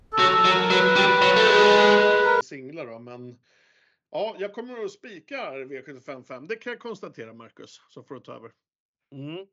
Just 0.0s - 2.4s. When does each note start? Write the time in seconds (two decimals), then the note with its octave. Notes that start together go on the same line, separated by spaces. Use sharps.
0.13 A4
0.19 F#3
0.32 A4
0.45 F#3
0.51 A#4
0.70 F#3 B4
0.96 G3
1.22 F#3
1.37 A3
1.47 G#3
2.24 A#4